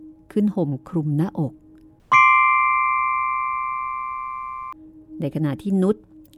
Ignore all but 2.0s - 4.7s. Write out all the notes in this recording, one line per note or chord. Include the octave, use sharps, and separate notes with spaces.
C6 D6 C7 D7